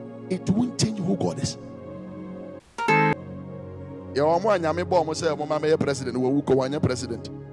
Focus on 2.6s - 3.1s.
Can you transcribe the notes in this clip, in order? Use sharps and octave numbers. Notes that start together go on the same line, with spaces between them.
A#4
D#3 G#3 C4 A4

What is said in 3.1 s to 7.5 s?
yɛ wɔn a nyame bɔ wɔn sɛ wɔn ma mɛyɛ president wɔwu kɔ wɔn anyɛ president